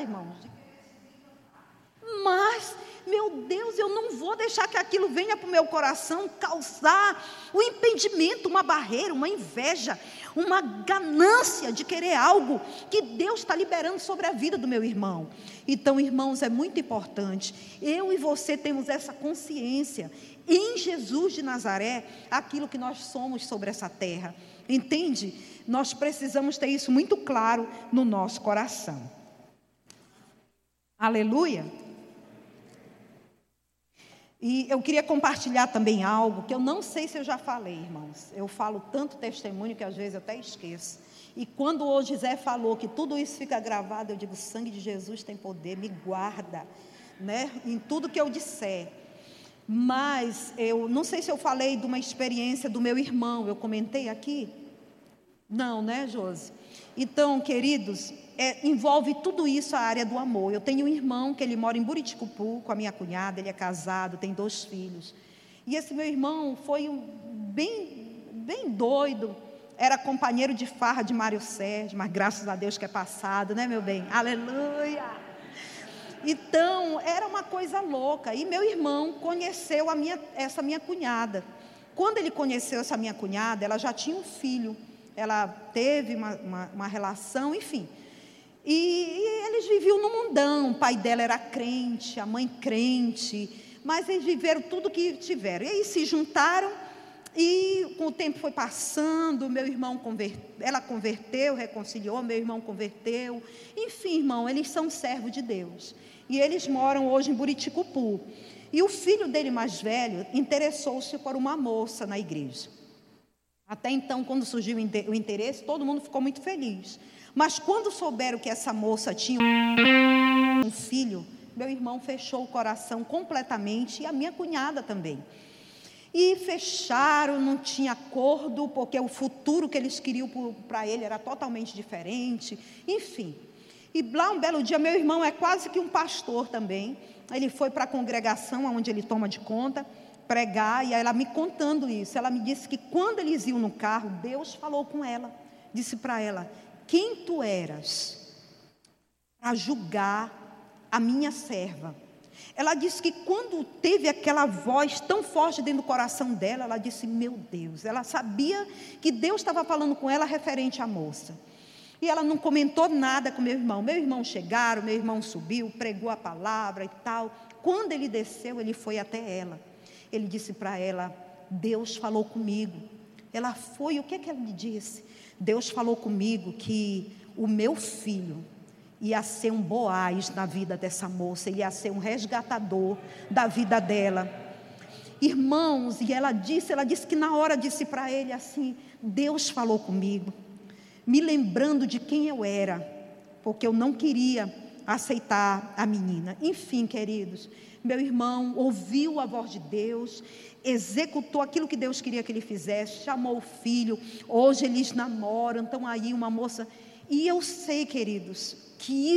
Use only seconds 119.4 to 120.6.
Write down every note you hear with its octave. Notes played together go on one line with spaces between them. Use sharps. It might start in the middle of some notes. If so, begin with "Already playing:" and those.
Already playing: A#3
A#3
C4